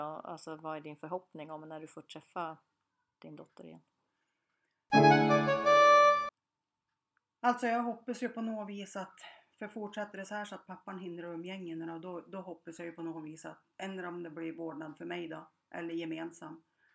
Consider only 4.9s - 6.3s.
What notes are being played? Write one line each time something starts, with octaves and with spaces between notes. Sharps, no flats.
D3 A3 E4 G#4 G#5
G#5
F#5
D5
C#5
D5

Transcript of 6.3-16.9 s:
Alltså jag hoppas ju på något vis att, för fortsätter det så här så att pappan hindrar umgängena då, då hoppas jag ju på något vis att, ändrar om det blir vårdnad för mig då, eller gemensam.